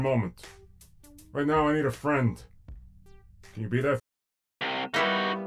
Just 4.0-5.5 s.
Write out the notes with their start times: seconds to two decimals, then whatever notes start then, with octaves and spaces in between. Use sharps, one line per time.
4.61 C2 C3
4.94 G3 A#3 B3 D#4 E4 F#4 G4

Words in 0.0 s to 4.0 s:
a moment. Right now, I need a friend. Can you be that